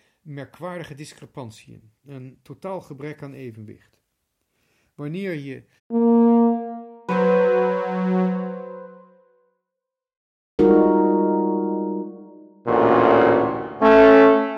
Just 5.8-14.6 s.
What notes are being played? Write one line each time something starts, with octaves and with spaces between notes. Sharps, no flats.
A#3
F#3 B4 C5
G3 G#3 D#4 F4 F#4 A#4
A1 D2 A#2 F#4
A3 C#4